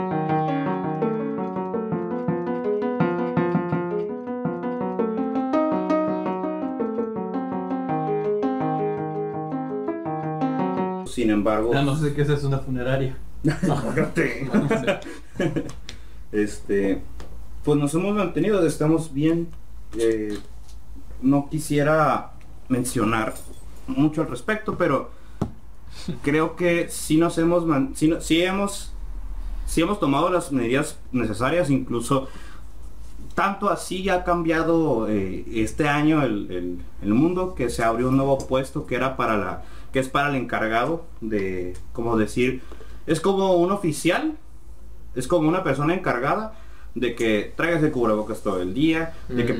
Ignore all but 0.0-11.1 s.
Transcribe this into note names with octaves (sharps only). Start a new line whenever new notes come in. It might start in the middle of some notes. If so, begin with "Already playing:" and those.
Already playing: F#3
D#3
D#3
C#4
F#3
D#3
A3
C#4
F#3
F#3
A3
F3
B3
F3
B3
G#3
B3
F3
B3
F3
F3
F3
G#3
B3
B3
F3
B3
F#3
A3
C4
C4
D#4
F#3
D#4
F#3
F#3
D#4
C4
A3
A3
F#3
C4
F#3
C4
D#3
G#3
G#3
C4
D#3
G#3
D#3
G#3
D#3
C4
G#3
E4
D#3
D#3
C4
F#3
F#3